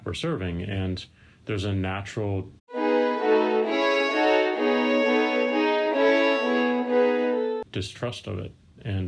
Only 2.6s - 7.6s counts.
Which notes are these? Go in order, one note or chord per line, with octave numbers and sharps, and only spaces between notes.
B3 D#4 G#4 B4
A3 D#4 F#4 A4
C#4 E4 G#4 C#5
D#4 F#4 A4
B3 D#4 G#4 C#5
B3 D#4 A4
D#4 G#4
C#4 E4 A4 C#5
B3 E4 G#4
B3 D#4 G#4 B4
A4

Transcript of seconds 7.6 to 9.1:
distrust of it and